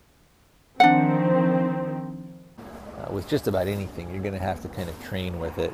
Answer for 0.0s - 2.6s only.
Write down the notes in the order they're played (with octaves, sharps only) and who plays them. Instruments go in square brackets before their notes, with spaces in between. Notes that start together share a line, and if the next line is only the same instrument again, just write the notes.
[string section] D#3 F3 C4 [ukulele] D4 F#5